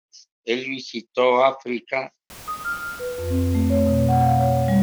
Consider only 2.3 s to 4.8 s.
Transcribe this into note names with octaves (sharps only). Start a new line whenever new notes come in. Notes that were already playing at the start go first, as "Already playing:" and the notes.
D#6
F6
B4
F2
C4
A3
C#5
B2
F#5
F5
C#5
G3